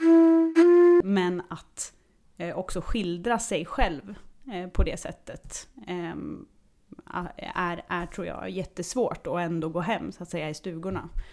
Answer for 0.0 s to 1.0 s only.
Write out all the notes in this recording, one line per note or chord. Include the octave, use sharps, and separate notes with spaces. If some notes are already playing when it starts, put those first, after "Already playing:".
E4
E4
F4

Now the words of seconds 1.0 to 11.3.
Men att eh, också skildra sig själv eh, på det sättet eh, är, är, tror jag, jättesvårt och ändå gå hem så att säga i stugorna.